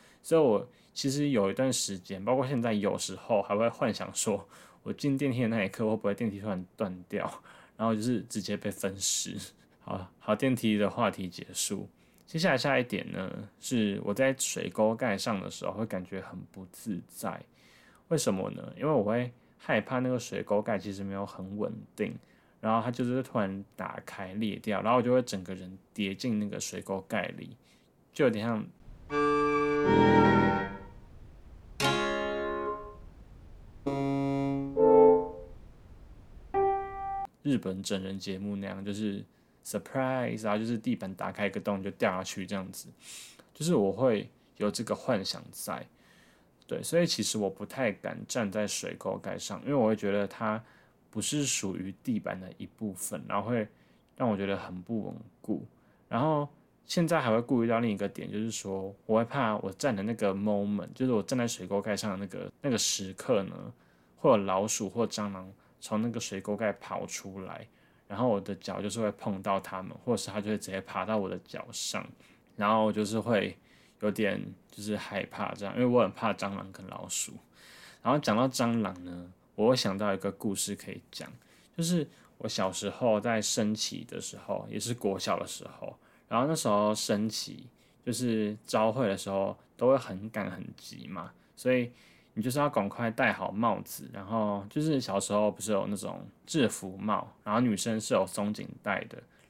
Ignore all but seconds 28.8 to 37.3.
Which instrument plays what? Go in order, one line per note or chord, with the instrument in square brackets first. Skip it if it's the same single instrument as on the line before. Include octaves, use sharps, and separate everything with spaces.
[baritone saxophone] D3 [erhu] D6
[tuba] E1 [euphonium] G3 [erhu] A#4
[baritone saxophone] G2
[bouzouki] G#3 C#4 F4
[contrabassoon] C#3
[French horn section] D#3 C4 A4
[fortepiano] G4